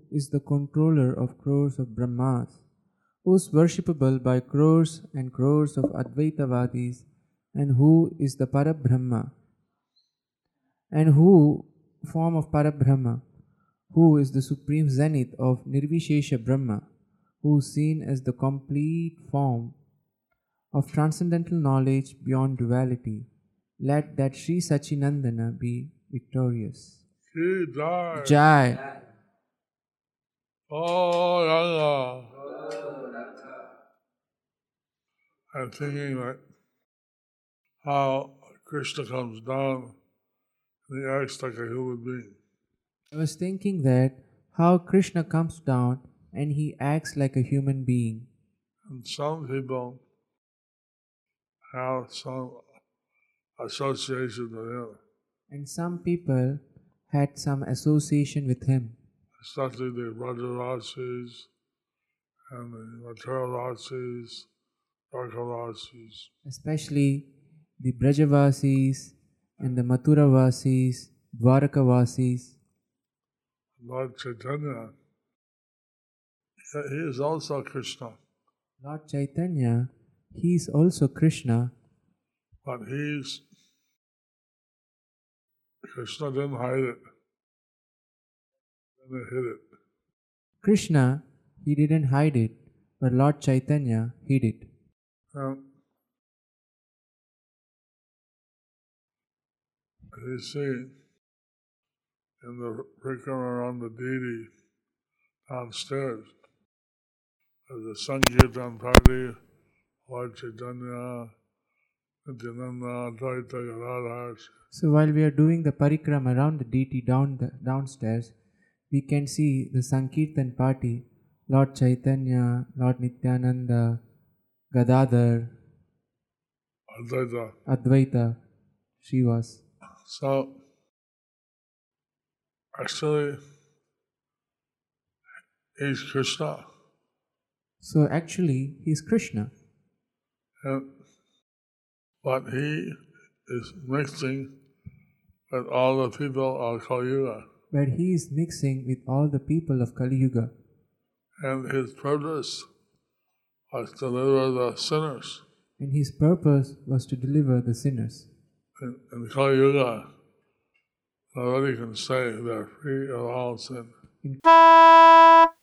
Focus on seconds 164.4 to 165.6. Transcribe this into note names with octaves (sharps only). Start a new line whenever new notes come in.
E4